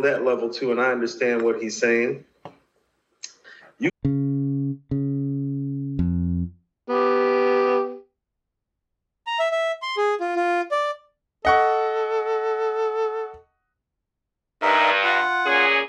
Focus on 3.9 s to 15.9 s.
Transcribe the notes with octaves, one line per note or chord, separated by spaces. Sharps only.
C#3
C#3
F2
B3 G4
A#5
E5
E5
C6
G#4
F4
F4
D5
A4 D#5 F#5 C#6
G2 D#4 A#4 E5
F4 F#5
A#2 C#4 G#4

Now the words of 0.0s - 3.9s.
that level too, and I understand what he's saying. You